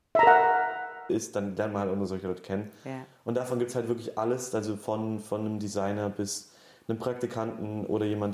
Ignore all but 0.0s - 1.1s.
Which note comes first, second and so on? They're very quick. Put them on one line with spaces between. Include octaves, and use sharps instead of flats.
E5 A#5 A#4 F#5